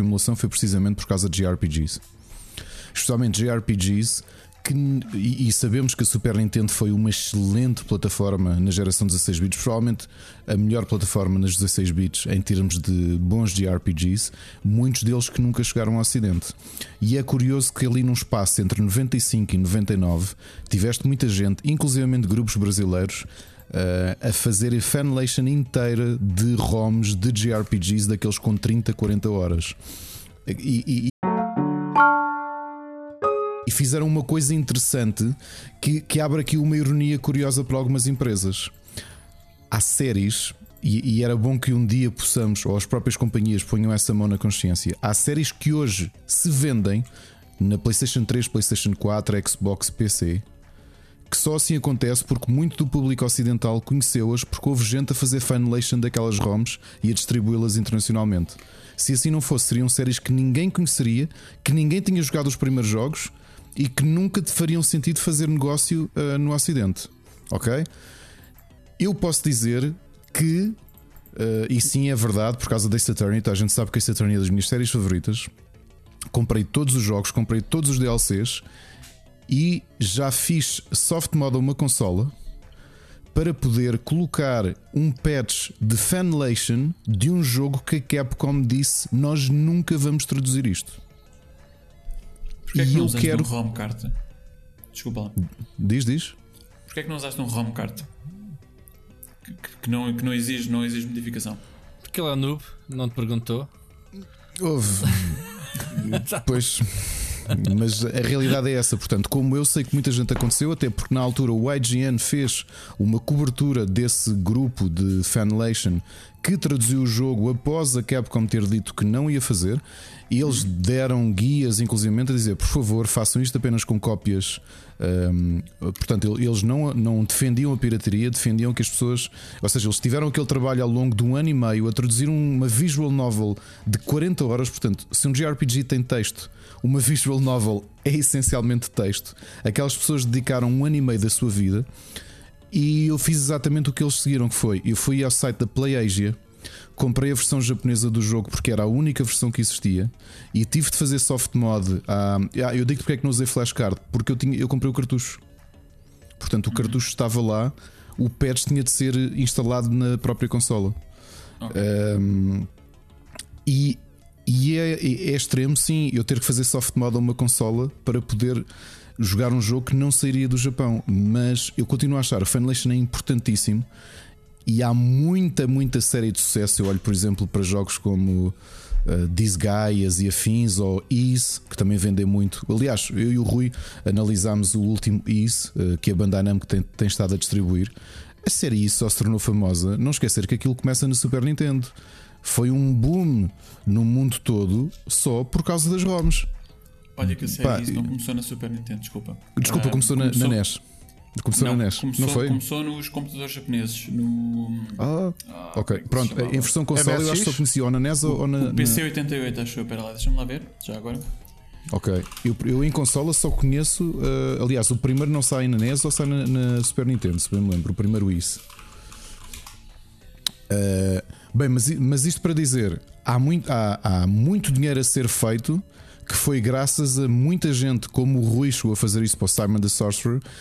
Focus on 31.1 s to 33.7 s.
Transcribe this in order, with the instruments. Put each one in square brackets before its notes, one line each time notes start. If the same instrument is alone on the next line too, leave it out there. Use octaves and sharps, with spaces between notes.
[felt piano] F#3 A3
F5
D3 F#3
[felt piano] D4 [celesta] A5 C#6 F6
[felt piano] G#4 C#5 D#6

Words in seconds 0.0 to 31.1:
a emulação foi precisamente por causa de JRPGs. Especialmente JRPGs que, e, sabemos que a Super Nintendo foi uma excelente plataforma na geração 16 bits, provavelmente a melhor plataforma nas 16 bits em termos de bons JRPGs, muitos deles que nunca chegaram ao Ocidente. E é curioso que ali num espaço entre 95 e 99 tiveste muita gente, inclusivamente grupos brasileiros, Uh, a fazer a fanlation inteira de ROMs de JRPGs daqueles com 30, 40 horas. E,